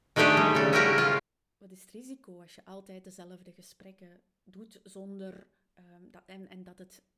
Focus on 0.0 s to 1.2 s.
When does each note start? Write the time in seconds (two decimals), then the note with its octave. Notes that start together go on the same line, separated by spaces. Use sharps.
0.16 D#3 G#3 A3 D4 G4 G#4
0.37 G3
0.55 C#3 A4
0.73 C#4 E4 F#4 G4 A#4
0.98 F4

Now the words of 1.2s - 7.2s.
wat is het risico als je altijd dezelfde gesprekken doet zonder um, dat, en, en dat het,